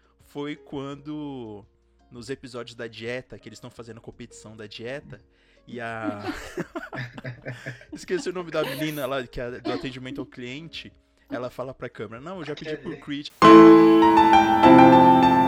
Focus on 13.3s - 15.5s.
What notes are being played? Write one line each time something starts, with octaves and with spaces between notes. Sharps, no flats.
E3 A3 E4 C6
A#5
A5
G5
C3 F3 C4 E4 A5
G5
A5
A5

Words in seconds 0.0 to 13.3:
foi quando. Nos episódios da dieta, que eles estão fazendo competição da dieta, e a. Esqueci o nome da menina lá, que é do atendimento ao cliente. Ela fala pra câmera: Não, eu já pedi pro Creed.